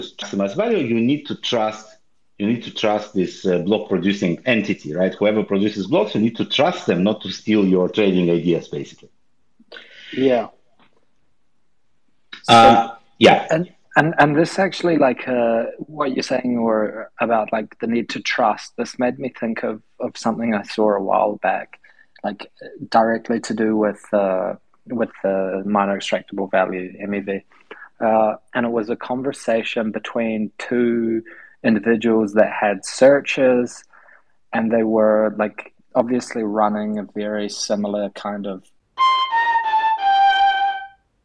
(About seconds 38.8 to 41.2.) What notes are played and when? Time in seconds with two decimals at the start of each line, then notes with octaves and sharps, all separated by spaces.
38.99 C6
39.32 A#5
39.66 A5
40.00 G5